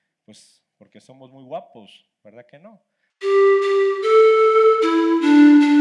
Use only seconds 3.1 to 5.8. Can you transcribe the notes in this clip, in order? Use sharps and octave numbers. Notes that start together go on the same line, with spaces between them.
G4
G4
A4
E4
D4
D4